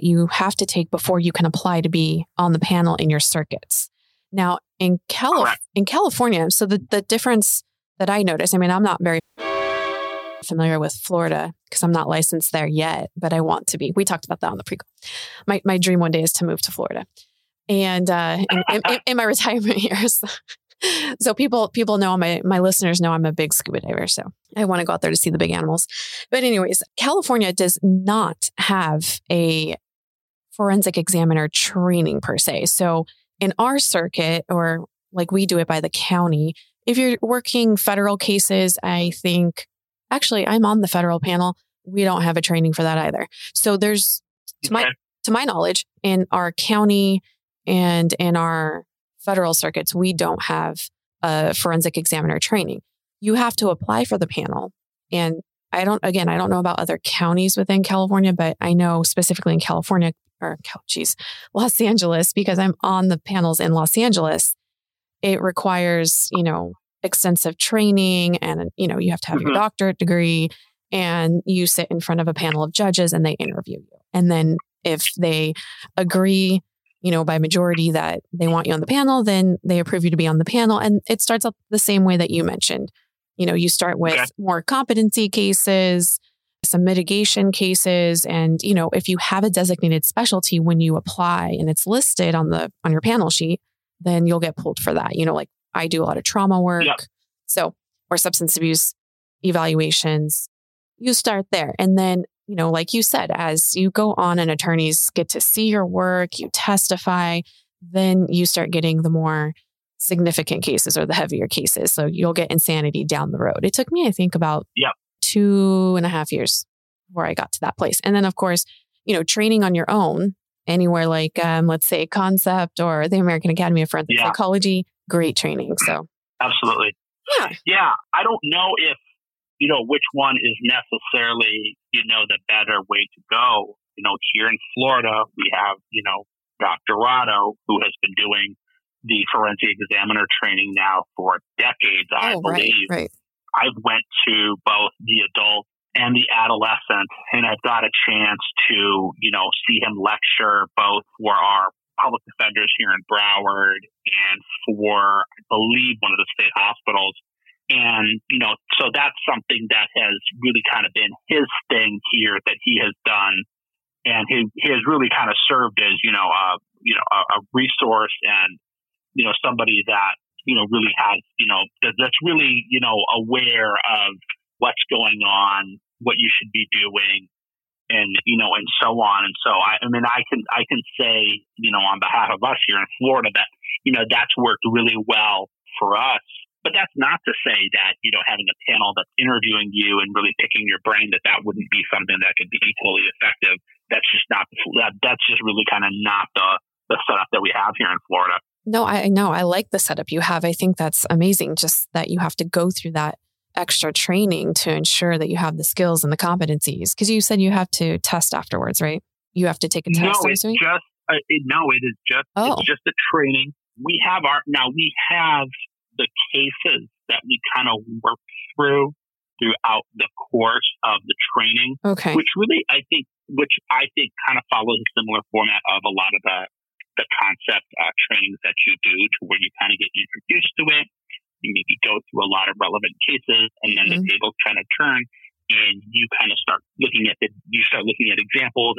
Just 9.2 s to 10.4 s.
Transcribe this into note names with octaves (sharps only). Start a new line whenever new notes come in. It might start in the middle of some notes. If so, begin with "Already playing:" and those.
E4 G4 C#5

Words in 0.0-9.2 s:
you have to take before you can apply to be on the panel in your circuits. Now, in, Cali- in California, so the, the difference that I noticed, I mean, I'm not very